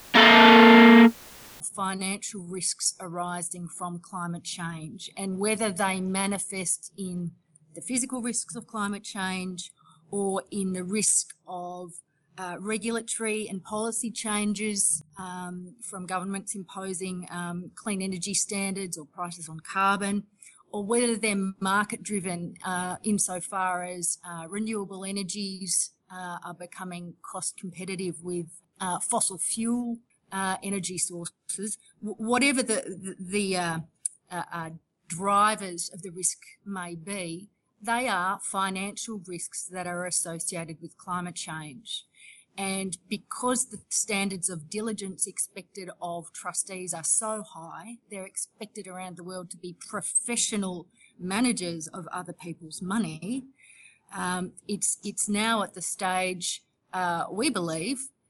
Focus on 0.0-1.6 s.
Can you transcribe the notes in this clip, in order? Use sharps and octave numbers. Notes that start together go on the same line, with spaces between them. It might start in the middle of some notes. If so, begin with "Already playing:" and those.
A#3 A4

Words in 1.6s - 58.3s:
financial risks arising from climate change and whether they manifest in the physical risks of climate change or in the risk of uh, regulatory and policy changes um, from governments imposing um, clean energy standards or prices on carbon, or whether they're market driven uh, insofar as uh, renewable energies uh, are becoming cost competitive with uh, fossil fuel uh, energy sources. W- whatever the the, the uh, uh, uh, drivers of the risk may be, they are financial risks that are associated with climate change. And because the standards of diligence expected of trustees are so high, they're expected around the world to be professional managers of other people's money. Um, it's it's now at the stage uh, we believe